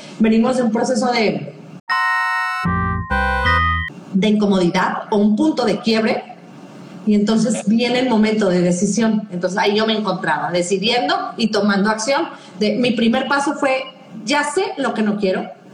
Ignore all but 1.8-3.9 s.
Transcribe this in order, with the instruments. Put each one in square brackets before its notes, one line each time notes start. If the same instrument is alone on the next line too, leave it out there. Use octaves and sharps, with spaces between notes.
[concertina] F#5 E6 [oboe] A#5 [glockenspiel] C6 A#6
[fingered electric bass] A1 F2 F3 [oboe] G4
[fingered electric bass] C2 [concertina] B4 C5 [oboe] G5
[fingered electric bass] E2 [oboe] D#6 [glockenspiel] A#6 B6 G7